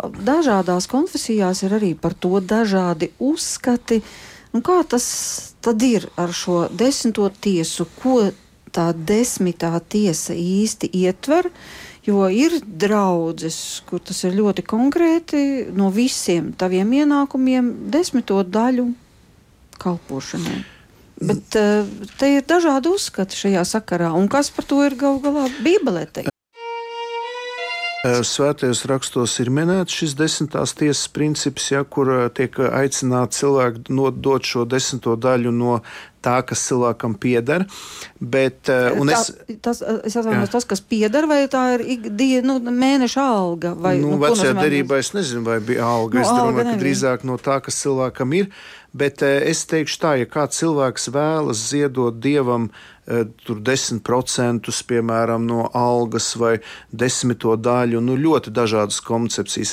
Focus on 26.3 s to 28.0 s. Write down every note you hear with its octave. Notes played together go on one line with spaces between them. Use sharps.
A#4
A#4
B4
F5